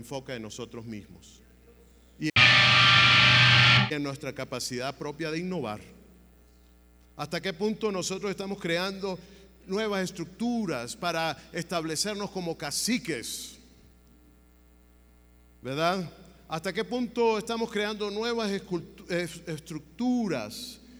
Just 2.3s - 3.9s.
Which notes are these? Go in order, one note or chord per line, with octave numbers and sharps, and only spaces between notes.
B2 G3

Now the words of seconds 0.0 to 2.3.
enfoca en nosotros mismos y